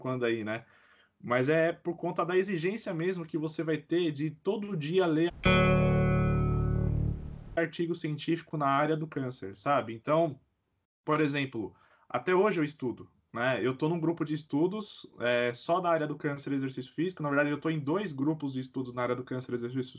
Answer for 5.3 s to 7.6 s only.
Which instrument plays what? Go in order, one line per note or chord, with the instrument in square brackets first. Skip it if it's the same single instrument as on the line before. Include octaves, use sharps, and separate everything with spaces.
[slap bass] D1 [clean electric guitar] F#3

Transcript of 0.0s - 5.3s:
quando aí, né? Mas é por conta da exigência mesmo que você vai ter de todo dia ler